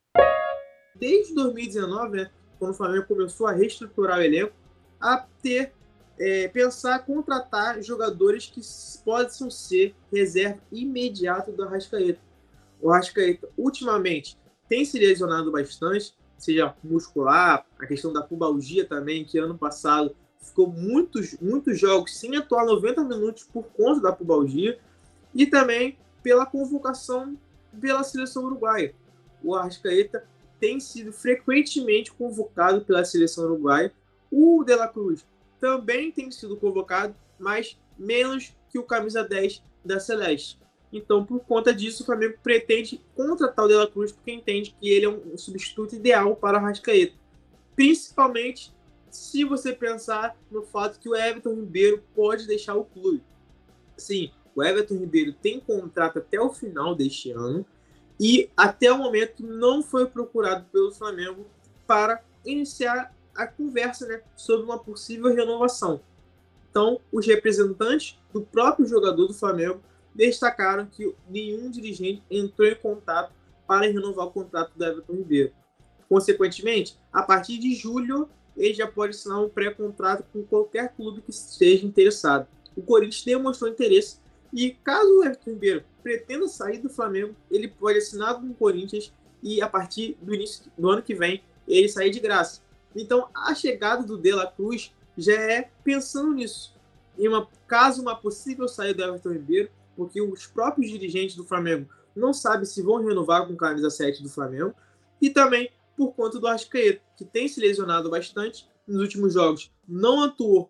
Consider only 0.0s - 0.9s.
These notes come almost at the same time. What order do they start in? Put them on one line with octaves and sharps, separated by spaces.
F5 C#5 D#5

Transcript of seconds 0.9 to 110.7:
desde 2019, né, quando o Flamengo começou a reestruturar o elenco, a ter, é, pensar contratar jogadores que possam ser reserva imediato do Arrascaeta. O Arrascaeta, ultimamente, tem se lesionado bastante, seja muscular, a questão da pubalgia também, que ano passado ficou muitos, muitos jogos sem atuar 90 minutos por conta da pubalgia, e também pela convocação pela seleção uruguaia. O Arrascaeta tem sido frequentemente convocado pela seleção uruguaia. O De La Cruz também tem sido convocado, mas menos que o camisa 10 da Celeste. Então, por conta disso, o Flamengo pretende contratar o De La Cruz porque entende que ele é um substituto ideal para o Arrascaeta. Principalmente se você pensar no fato que o Everton Ribeiro pode deixar o clube. Sim, o Everton Ribeiro tem contrato até o final deste ano, e até o momento não foi procurado pelo Flamengo para iniciar a conversa né, sobre uma possível renovação. Então, os representantes do próprio jogador do Flamengo destacaram que nenhum dirigente entrou em contato para renovar o contrato do Everton Ribeiro. Consequentemente, a partir de julho, ele já pode assinar um pré-contrato com qualquer clube que esteja interessado. O Corinthians demonstrou interesse e caso o Everton Ribeiro pretenda sair do Flamengo, ele pode assinar com o Corinthians e a partir do início do ano que vem ele sair de graça. Então a chegada do De La Cruz já é pensando nisso. Em uma, caso uma possível saída do Everton Ribeiro, porque os próprios dirigentes do Flamengo não sabem se vão renovar com camisa 7 do Flamengo, e também por conta do Arrascaeta, que tem se lesionado bastante nos últimos jogos, não atuou